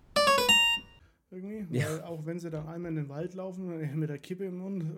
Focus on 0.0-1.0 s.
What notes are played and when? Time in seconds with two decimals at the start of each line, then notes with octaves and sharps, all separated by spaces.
0.16 D5
0.27 C#5
0.38 B4
0.49 A#5